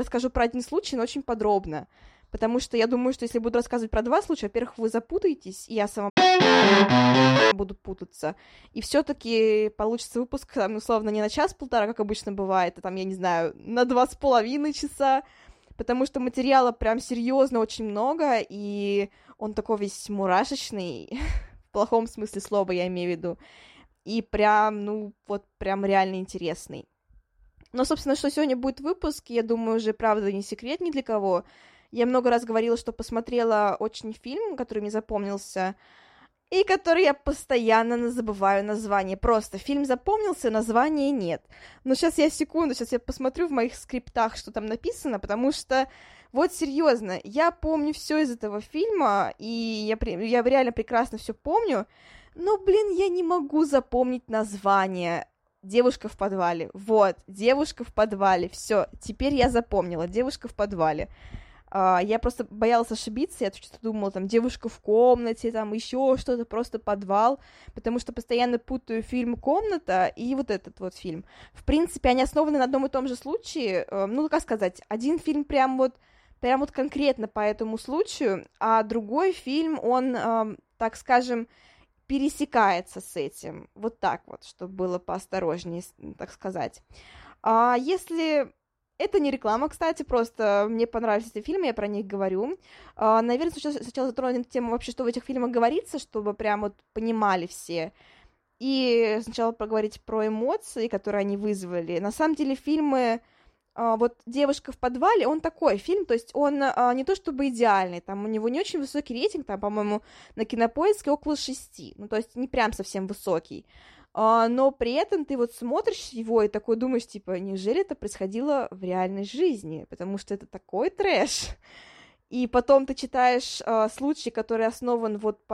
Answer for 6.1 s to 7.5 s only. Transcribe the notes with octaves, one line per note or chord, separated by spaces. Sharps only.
F#4
C4 A4
G3 G#3
B2
C3 C4
A4 C#5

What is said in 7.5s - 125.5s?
буду путаться, и все таки получится выпуск, там, условно, не на час-полтора, как обычно бывает, а там, я не знаю, на два с половиной часа, потому что материала прям серьезно очень много, и он такой весь мурашечный, в плохом смысле слова я имею в виду, и прям, ну, вот прям реально интересный. Но, собственно, что сегодня будет выпуск, я думаю, уже, правда, не секрет ни для кого, я много раз говорила, что посмотрела очень фильм, который мне запомнился, и который я постоянно забываю название. Просто фильм запомнился, названия нет. Но сейчас я секунду, сейчас я посмотрю в моих скриптах, что там написано, потому что вот серьезно, я помню все из этого фильма, и я, я реально прекрасно все помню, но, блин, я не могу запомнить название. Девушка в подвале. Вот, девушка в подвале. Все, теперь я запомнила. Девушка в подвале. Uh, я просто боялась ошибиться, я что-то думала, там, девушка в комнате, там, еще что-то, просто подвал, потому что постоянно путаю фильм «Комната» и вот этот вот фильм. В принципе, они основаны на одном и том же случае, uh, ну, как сказать, один фильм прям вот, прям вот конкретно по этому случаю, а другой фильм, он, uh, так скажем, пересекается с этим, вот так вот, чтобы было поосторожнее, так сказать. А если это не реклама, кстати, просто мне понравились эти фильмы, я про них говорю. Uh, наверное, сначала, сначала затрону тему вообще, что в этих фильмах говорится, чтобы прям вот понимали все. И сначала поговорить про эмоции, которые они вызвали. На самом деле фильмы а, вот «Девушка в подвале», он такой фильм, то есть он а, не то чтобы идеальный, там у него не очень высокий рейтинг, там, по-моему, на кинопоиске около шести, ну, то есть не прям совсем высокий, а, но при этом ты вот смотришь его и такой думаешь, типа, неужели это происходило в реальной жизни, потому что это такой трэш, и потом ты читаешь э, случай, который основан вот по